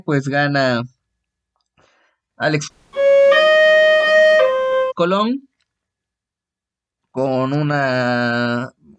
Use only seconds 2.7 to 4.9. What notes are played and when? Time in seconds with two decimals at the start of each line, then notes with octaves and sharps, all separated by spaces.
2.95 C#5
3.31 D#5
4.03 D#5
4.39 C5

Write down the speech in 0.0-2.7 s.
pues gana Alex